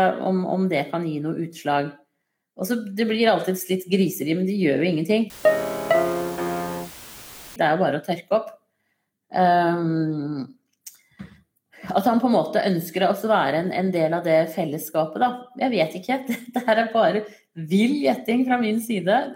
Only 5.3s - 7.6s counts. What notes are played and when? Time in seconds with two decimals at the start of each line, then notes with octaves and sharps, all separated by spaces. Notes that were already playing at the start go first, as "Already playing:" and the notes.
5.45 C3 E3 G#3 C#4 D#5
5.90 F2 C#3 F3 E5
6.36 F2 C#3 F3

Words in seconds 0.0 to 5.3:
om, om, det kan gi noe utslag. Og så, Det blir alltid litt griseri, men det gjør jo ingenting.